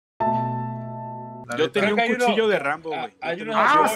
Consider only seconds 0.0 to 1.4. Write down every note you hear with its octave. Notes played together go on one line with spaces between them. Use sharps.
B2 A3 E5 A5